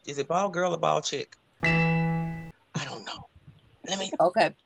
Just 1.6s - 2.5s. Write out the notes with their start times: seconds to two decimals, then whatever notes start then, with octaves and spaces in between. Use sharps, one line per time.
1.63 E3 B6 E7